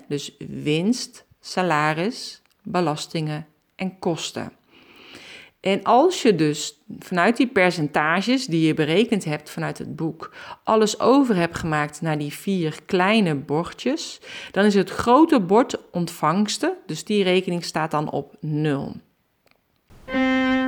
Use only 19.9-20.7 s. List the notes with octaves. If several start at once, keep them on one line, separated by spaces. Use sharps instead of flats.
C4